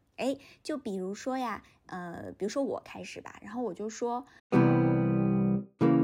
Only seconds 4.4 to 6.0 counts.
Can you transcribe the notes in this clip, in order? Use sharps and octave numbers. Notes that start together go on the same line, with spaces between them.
C2 C3 E3 G3 B3
C#3 E3 G3 A#3